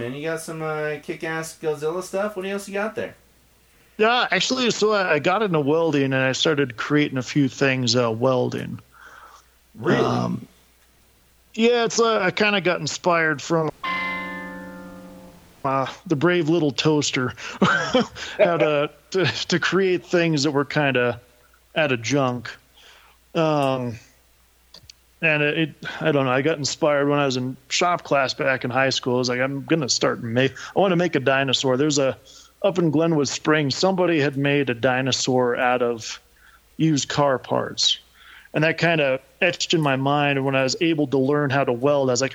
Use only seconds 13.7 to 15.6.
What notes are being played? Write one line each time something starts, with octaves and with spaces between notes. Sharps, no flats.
F#2 F3 D4 C6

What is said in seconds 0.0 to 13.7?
man. You got some uh, kick-ass Godzilla stuff. What else you got there? Yeah, actually, so I, got into welding and I started creating a few things uh, welding. Really? Um, yeah, it's uh, I kind of got inspired from